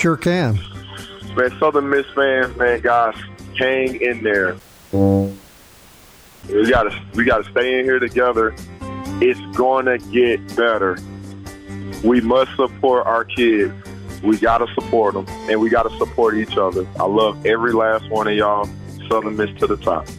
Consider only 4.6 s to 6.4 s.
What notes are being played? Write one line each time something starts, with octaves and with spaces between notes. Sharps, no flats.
G2